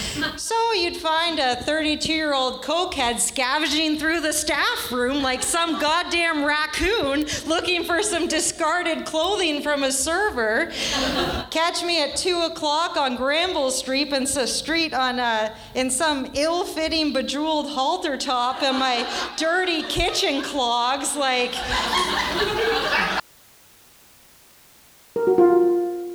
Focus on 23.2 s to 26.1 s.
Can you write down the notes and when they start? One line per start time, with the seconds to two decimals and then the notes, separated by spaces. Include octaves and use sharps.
25.16 A#4
25.27 F#4
25.38 F4